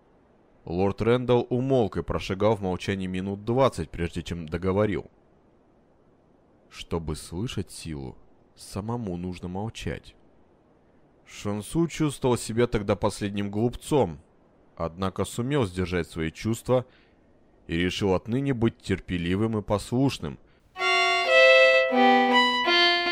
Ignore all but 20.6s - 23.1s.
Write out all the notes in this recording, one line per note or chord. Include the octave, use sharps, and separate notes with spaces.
F#4 F5
C5 E5
B3 G4
B5
F4